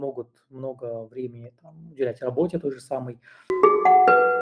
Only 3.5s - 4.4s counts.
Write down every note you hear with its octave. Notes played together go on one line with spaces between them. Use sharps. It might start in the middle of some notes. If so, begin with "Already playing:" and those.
Already playing: F#4
G#4
F#5
B4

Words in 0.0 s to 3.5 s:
могут много времени там, уделять работе той же самой.